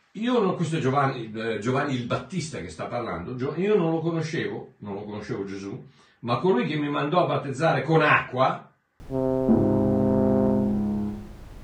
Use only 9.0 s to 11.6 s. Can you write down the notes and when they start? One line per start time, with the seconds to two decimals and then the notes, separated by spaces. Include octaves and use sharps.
9.12 C3
9.48 C#2 G#2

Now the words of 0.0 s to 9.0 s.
io non, questo è Giovanni, eh, Giovanni il Battista che sta parlando, io non lo conoscevo, non lo conoscevo Gesù, ma colui che mi mandò a battezzare con acqua,